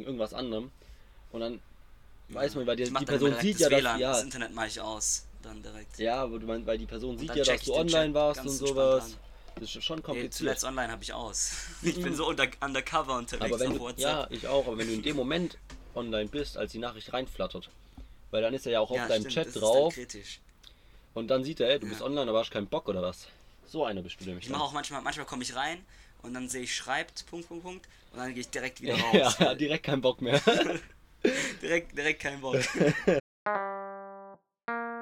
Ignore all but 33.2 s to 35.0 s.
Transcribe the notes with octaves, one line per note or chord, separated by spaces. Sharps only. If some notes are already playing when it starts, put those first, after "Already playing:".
G#3
G3
A#3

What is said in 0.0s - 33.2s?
irgendwas anderem. Und dann weiß man, weil die, die Person sieht ja, das dass ja, das Internet mache ich aus. Dann direkt. ja, aber du meinst, weil die Person sieht dann ja, dass du online warst und sowas. an. Das ist schon Nee, kompliziert. zuletzt online habe ich aus. Ich bin so unter, undercover unterwegs aber auf du, WhatsApp. ja, ich auch, aber wenn du in dem Moment online bist, als die Nachricht reinflattert, weil dann ist er ja auch auf Ja, deinem stimmt, Chat das ist drauf dann kritisch. und dann sieht er, ey, du Ja. bist online, aber hast keinen Bock oder was. So einer bist du nämlich. Ich mache auch manchmal, manchmal komme ich rein und dann sehe ich schreibt, Punkt, Punkt, Punkt, und dann gehe ich direkt wieder raus. ja, direkt keinen Bock mehr. direkt, direkt kein Bock.